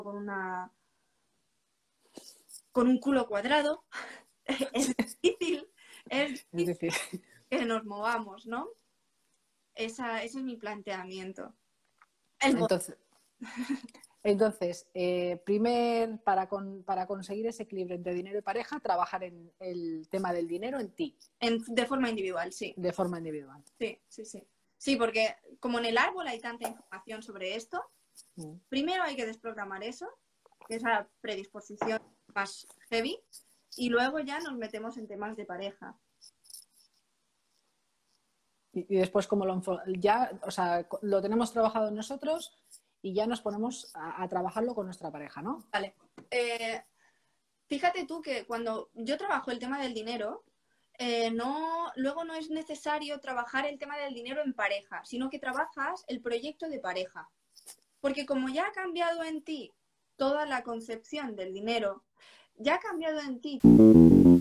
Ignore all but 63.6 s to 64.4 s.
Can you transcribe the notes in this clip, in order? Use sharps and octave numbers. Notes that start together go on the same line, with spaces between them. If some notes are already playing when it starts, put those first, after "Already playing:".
A#1
A2
E2
F#1
F2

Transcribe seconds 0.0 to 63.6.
con una con un culo cuadrado, es difícil, es difícil que nos movamos, ¿no? ese es mi planteamiento. entonces, entonces eh, primer, para, para conseguir ese equilibrio entre dinero y pareja, trabajar en el tema del dinero en ti. de forma individual, sí. De forma individual. Sí, sí, sí. Sí, porque como en el árbol hay tanta información sobre esto, mm. primero hay que desprogramar eso, esa predisposición más heavy, y luego ya nos metemos en temas de pareja. Y, después como lo ya, o sea, lo tenemos trabajado nosotros y ya nos ponemos a, trabajarlo con nuestra pareja, ¿no? Vale. Eh, fíjate tú que cuando yo trabajo el tema del dinero, eh, no, luego no es necesario trabajar el tema del dinero en pareja, sino que trabajas el proyecto de pareja. Porque como ya ha cambiado en ti toda la concepción del dinero, ya ha cambiado en ti